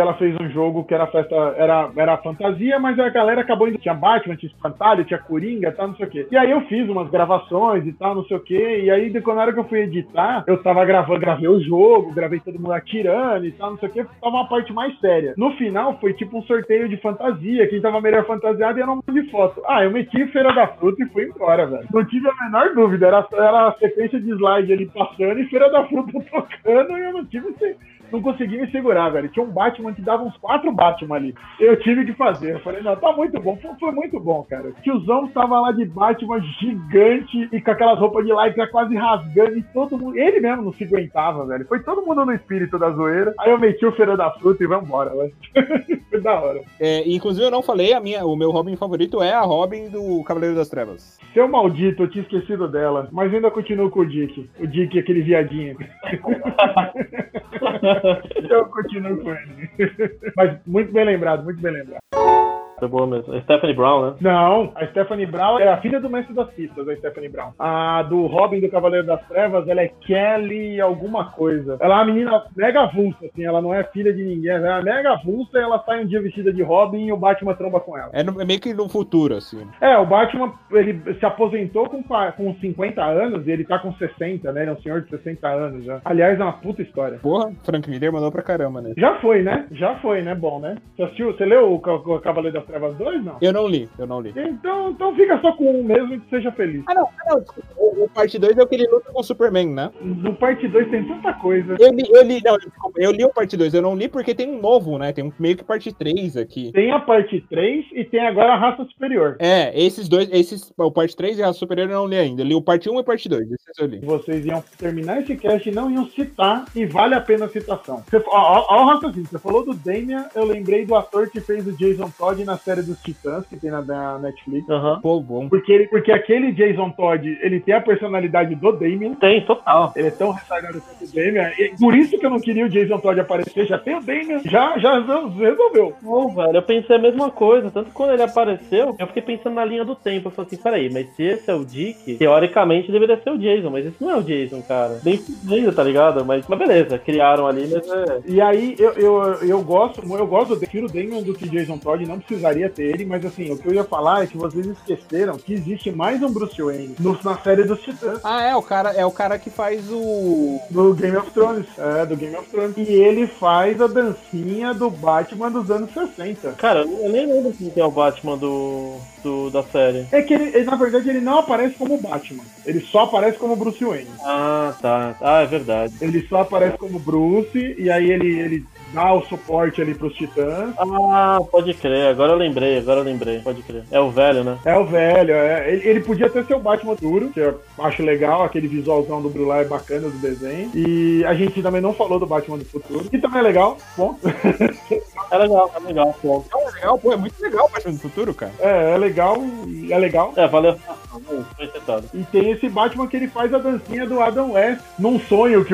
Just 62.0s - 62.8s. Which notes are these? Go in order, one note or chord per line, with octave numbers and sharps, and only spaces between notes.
F#4 A4 C#5 A5 A#5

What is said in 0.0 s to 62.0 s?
ela fez um jogo que era festa, era, era fantasia, mas a galera acabou indo. Tinha Batman, tinha espantalho, tinha Coringa, tal, não sei o quê. E aí eu fiz umas gravações e tal, não sei o quê. E aí, quando na hora que eu fui editar, eu tava gravando, gravei o jogo, gravei todo mundo atirando e tal, não sei o quê. Tava uma parte mais séria. No final, foi tipo um sorteio de fantasia. Quem tava melhor fantasiado era um monte de foto. Ah, eu meti Feira da Fruta e fui embora, velho. Não tive a menor dúvida. Era, era a sequência de slide ali passando e Feira da Fruta tocando e eu não tive não consegui me segurar, velho. Tinha um Batman que dava uns quatro Batman ali. Eu tive que fazer. Eu falei, não, tá muito bom. Foi, foi muito bom, cara. O tiozão tava lá de Batman gigante e com aquelas roupas de lycra quase rasgando e todo mundo. Ele mesmo não se aguentava, velho. Foi todo mundo no espírito da zoeira. Aí eu meti o Feira da Fruta e vambora, velho. foi da hora. É, inclusive, eu não falei, a minha, o meu Robin favorito é a Robin do Cavaleiro das Trevas. Seu maldito, eu tinha esquecido dela. Mas ainda continuo com o Dick. O Dick, aquele viadinho. eu continuo com ele. Mas muito bem lembrado, muito bem lembrado.